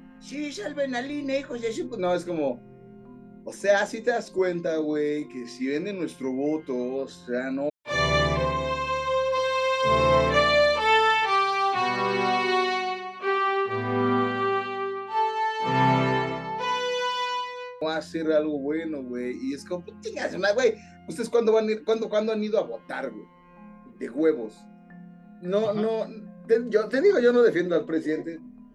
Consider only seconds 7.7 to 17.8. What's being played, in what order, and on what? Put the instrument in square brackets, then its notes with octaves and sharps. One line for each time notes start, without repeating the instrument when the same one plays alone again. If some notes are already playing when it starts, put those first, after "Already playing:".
[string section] D2 C3 E3 D5
C5
C5
D2 C3 E3 A3
D5
A4
G4
B2 G3 B3 F#4
G4
A2 G3 B3 G4
A4
C2 C3 E3 G3 C4
B4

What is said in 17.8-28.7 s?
va a ser algo bueno, güey. Y es como, chingas, güey, ¿ustedes cuándo van a ir, cuándo, cuándo han ido a votar, güey? De huevos. No, no, yo te digo, yo no defiendo al presidente.